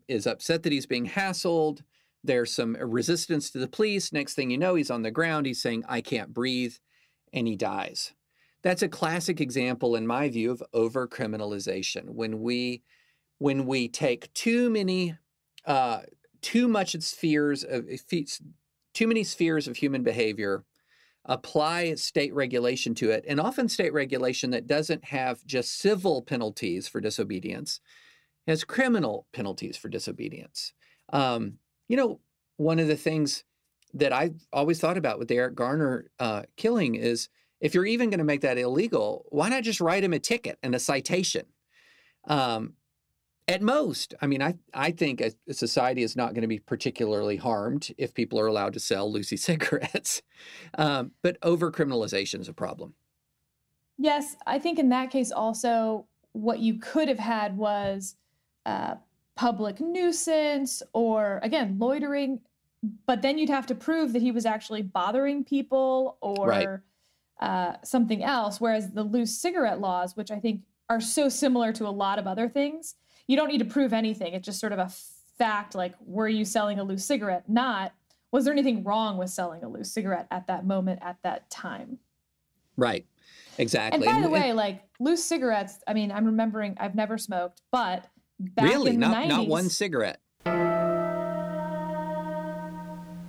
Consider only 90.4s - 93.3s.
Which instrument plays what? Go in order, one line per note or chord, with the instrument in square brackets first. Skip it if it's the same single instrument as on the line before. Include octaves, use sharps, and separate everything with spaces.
[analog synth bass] F3 [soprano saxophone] D#4 [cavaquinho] E5